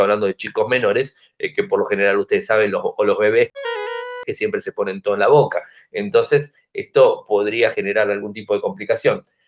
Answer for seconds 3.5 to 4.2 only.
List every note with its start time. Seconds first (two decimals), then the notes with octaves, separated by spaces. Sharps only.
3.56 C#5
3.64 A#4 B4
3.76 G#4
3.87 A#4